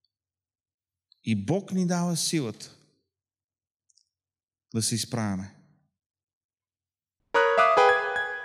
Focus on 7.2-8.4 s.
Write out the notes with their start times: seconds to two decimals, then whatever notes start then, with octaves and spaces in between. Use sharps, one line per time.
7.34 A#4 C#5 A#5 B5 D#6 F#6
7.58 E5 F5 D6 D#6 F#6
7.77 G#4 B4 G5
7.89 G#6
8.16 G#6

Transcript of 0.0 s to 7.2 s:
И Бог ни дава силата да се изправяме.